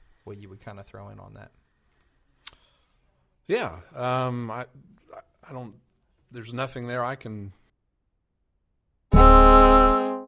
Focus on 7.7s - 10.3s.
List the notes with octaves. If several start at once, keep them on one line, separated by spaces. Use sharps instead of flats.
D1 G#3 C4 E6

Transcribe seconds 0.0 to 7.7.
what you would kind of throw in on that. Yeah, um, I, I don't. There's nothing there I can